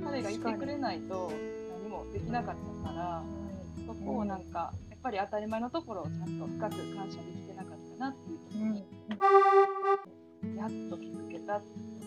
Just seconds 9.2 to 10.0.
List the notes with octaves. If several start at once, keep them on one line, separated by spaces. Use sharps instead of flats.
G4
G4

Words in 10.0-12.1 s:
にやっと気づけたって